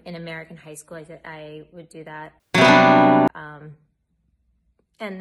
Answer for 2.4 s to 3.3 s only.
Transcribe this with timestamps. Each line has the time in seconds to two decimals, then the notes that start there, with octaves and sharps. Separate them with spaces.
2.54 F#3
2.58 C3
2.61 B3
2.65 G3
2.68 D4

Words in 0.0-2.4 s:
in American high school, I, I would do that.